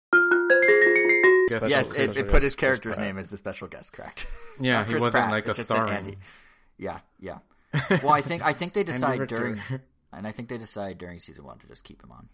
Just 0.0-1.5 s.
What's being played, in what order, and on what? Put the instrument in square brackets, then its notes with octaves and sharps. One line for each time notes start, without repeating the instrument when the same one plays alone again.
[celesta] F4 F6
F4 F#6
C5 G#6
C7
G#4 A#6
F4 A#6
C#7
F4 C7
F#4 A#6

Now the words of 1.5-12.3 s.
special- yes, special it, it guest put his character's name as the special guest, correct? Yeah, he wasn't Pratt, like a just said starring. Andy. Yeah, yeah. Well, I think I think they decide during, and I think they decide during season one to just keep him on.